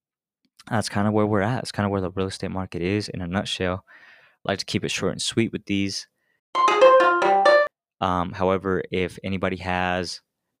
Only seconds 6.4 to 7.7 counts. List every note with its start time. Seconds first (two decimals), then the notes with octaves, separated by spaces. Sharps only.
6.55 C6
6.68 G#4
6.81 C5
7.00 F4
7.22 G3
7.45 D5